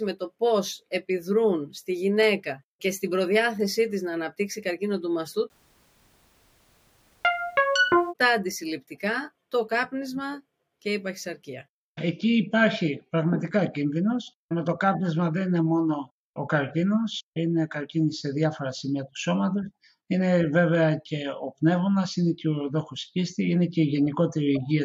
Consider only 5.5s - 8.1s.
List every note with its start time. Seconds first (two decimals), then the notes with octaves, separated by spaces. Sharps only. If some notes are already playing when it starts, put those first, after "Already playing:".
7.25 F5
7.57 C#5
7.75 F#6
7.92 F4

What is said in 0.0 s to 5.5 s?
με το πώς επιδρούν στη γυναίκα και στην προδιάθεσή της να αναπτύξει καρκίνο του μαστού